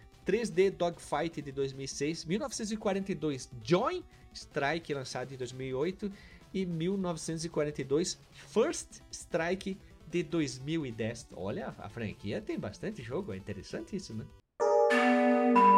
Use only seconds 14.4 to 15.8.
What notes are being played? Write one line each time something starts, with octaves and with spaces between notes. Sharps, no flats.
G#4 A#4 D5
B3
G3 B5